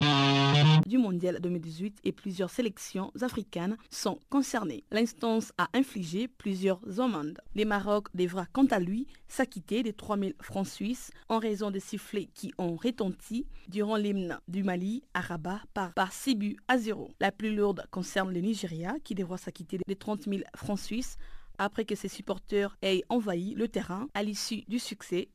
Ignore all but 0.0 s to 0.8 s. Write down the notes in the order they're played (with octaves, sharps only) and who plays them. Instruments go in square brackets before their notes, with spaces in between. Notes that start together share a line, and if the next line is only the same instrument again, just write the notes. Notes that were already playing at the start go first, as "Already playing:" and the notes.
[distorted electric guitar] D3
C#3
D3
D#3